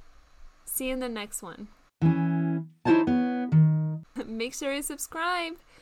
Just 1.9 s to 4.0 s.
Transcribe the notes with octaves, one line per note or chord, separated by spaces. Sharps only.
E3 C#4
D#4 E4 G4 C5 C#5 A5
B3 C#5
D#3